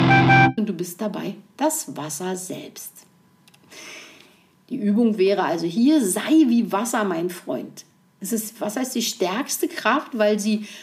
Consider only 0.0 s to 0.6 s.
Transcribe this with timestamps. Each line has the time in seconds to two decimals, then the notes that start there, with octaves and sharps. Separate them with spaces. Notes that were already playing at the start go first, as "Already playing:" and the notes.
Already playing: C3 F3 C4 E4
0.10 G5
0.29 G5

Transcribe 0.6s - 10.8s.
und du bist dabei das Wasser selbst. Die Übung wäre also hier, sei wie Wasser, mein Freund. Es ist, Wasser ist die stärkste Kraft, weil sie